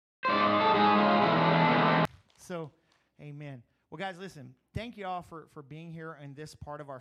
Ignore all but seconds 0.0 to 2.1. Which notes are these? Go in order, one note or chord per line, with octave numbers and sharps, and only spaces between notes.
C5
G#2 G#3 D5
A4
G#2 G#3 G#4
F4
E2 D3 G#3 E4
D4
D4
A3
E2 D3 G#3 B3
B3
C4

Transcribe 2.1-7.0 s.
So, amen. Well, guys, listen, thank you all for, for being here in this part of our